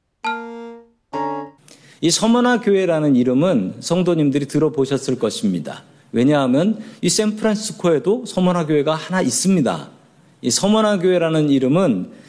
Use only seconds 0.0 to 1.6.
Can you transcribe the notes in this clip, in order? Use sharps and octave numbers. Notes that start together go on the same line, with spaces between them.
A#3 A5 F6
D3 C#4 A#5